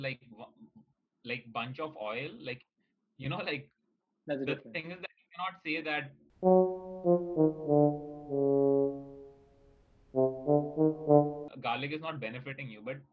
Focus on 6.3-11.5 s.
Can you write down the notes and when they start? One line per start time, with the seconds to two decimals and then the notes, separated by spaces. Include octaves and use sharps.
6.43 F#3
7.05 F3
7.37 D#3
7.67 D3
8.30 C#3
10.15 C3
10.47 D3
10.78 D#3
11.09 D3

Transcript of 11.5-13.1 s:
garlic is not benefiting you but